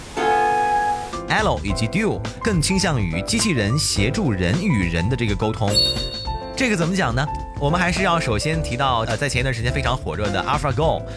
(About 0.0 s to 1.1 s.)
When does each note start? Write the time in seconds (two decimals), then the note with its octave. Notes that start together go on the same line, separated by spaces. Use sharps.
0.17 B3 F4 A4 G#5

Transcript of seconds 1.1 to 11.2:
，Allo 以及 Duo 更倾向于机器人协助人与人的这个沟通，这个怎么讲呢？我们还是要首先提到，呃，在前一段时间非常火热的 AlphaGo。